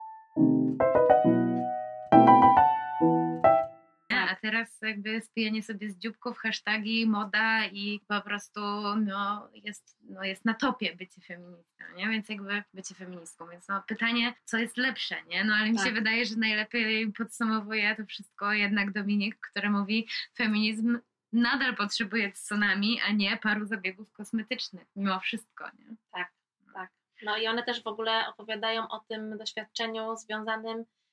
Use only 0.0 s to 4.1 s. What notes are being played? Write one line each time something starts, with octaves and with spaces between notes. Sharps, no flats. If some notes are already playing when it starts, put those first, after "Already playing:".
Already playing: A5
C3 D#3 A3 C4 D#4
C5 E5
B4 D#5
D#5 F#5
B2 F#3 B3 E4
B2 A3 C4 E4 E5 G5
G5 B5
G5 B5
F#5 A5
E3 B3 E4
E5 G5